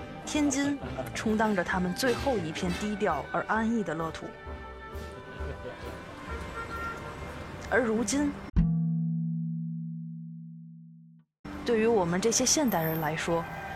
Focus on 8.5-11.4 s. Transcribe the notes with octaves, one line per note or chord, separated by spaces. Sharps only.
E3 A#3